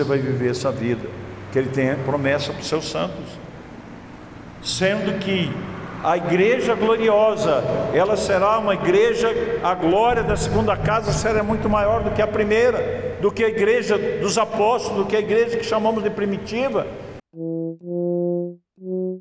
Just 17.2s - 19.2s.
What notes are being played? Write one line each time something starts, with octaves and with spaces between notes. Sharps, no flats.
E3
F3
F#3